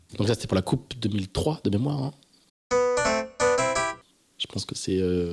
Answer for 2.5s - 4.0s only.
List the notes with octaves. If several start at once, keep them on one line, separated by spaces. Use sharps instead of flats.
B3
D4
A3 C4
B3 D4
C4 E4
E4 G4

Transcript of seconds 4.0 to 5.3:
Je pense que c'est...